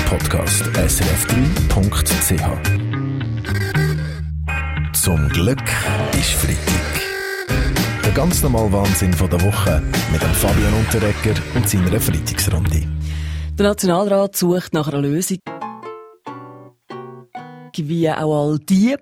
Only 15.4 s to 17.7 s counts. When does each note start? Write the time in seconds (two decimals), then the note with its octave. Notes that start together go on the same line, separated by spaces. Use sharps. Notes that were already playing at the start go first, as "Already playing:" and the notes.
15.47 D#3 F3 C#4 E4 A#4 C5
15.61 B1 A3 G#5 A5 C6
15.83 F4 A4
16.26 B2 G3 C#4 D4 B4 A5
16.90 C3 A#3 F#4 G4
17.35 D#3 B3 F#5